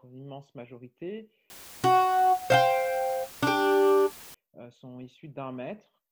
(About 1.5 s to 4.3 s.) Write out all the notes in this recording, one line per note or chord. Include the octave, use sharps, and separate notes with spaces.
F#4
C5 F5 G5
D4 G4